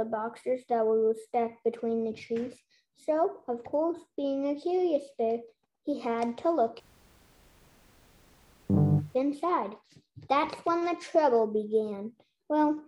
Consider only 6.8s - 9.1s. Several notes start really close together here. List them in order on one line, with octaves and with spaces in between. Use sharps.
G2 D#3 D3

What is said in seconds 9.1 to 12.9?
inside. That's when the trouble began. Well,